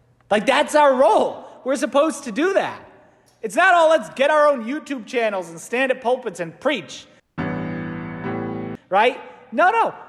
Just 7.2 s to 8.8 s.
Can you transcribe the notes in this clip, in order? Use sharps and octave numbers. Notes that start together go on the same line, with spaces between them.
A1 G2 E3 B3
A2 E3 G3 B3